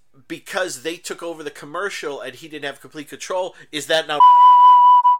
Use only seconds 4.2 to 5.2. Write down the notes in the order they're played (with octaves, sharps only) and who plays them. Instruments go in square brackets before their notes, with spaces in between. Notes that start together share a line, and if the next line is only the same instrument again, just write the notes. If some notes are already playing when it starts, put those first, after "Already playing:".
Already playing: [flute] B5
B5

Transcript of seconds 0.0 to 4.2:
because they took over the commercial and he didn't have complete control, is that now